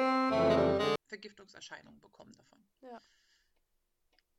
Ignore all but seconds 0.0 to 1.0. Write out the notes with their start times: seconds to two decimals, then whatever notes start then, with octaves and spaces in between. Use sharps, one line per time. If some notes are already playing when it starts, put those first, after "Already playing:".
Already playing: C4
0.32 F2 C#3 E3 A3
0.48 G#3
0.55 G3
0.79 D3 G#3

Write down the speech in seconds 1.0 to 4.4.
Vergiftungserscheinungen bekommen davon. Ja.